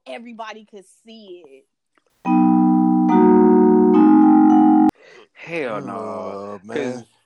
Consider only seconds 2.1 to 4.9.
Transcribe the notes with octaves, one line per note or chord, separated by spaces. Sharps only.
F#3 B3 D#4 G5
G3 A#3 D#4 F#4 F#5
A3 C4 D#4 G#5
G5
F#5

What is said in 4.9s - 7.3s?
Hell no. Oh,